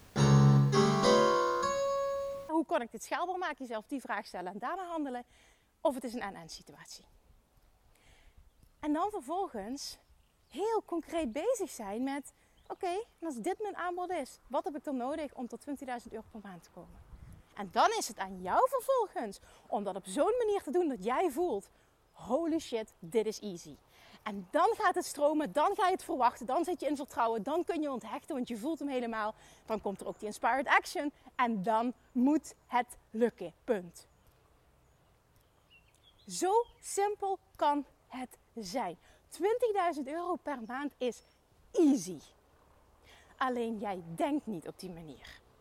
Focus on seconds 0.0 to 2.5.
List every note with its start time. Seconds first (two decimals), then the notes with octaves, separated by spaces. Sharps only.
0.16 C#2 D3 A4 A#5
0.72 D3 G3 A3 G4 G#4
1.03 D#4 F4 B4 C#5 D#5 B5
1.63 C#5